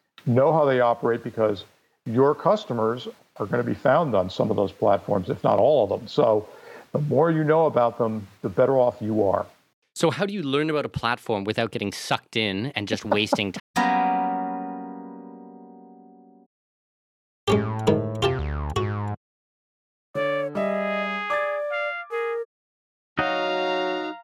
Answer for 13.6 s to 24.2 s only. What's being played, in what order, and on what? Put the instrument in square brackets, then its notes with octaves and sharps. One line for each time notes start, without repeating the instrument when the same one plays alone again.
[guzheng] F#3 G3 A#3 B3 C#4 A#4
[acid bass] A2 [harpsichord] G#3 C#4 G4
[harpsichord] G#2 D#3
[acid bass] C3 [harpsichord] F4 G4 A5
[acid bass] D2
[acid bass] G#2 [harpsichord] F#4
[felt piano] D3 [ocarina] C#5 [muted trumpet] D5
[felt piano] G3 E5 [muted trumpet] G#4 [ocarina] D#5
[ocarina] D5 [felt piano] D6 G#6 A6
[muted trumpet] F5
[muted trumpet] G#4 [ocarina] A#4
[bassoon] F#3 [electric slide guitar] D#4 F#4 D#5 [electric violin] F5 A#5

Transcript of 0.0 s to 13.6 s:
Know how they operate because your customers are going to be found on some of those platforms, if not all of them. So the more you know about them, the better off you are. So how do you learn about a platform without getting sucked in and just wasting